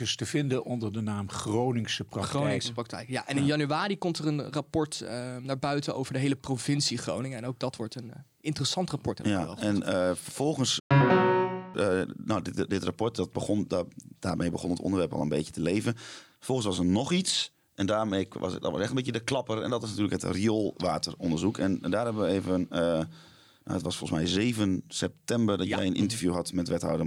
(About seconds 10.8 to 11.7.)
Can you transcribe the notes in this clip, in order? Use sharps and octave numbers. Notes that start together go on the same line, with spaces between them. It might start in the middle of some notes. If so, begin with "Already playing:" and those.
C#3
B2
F#3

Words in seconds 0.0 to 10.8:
is te vinden onder de naam Groningse praktijk. Groningse praktijk. Ja, en in januari komt er een rapport naar buiten over de hele provincie Groningen. En ook dat wordt een interessant rapport. Ja, en eh, vervolgens,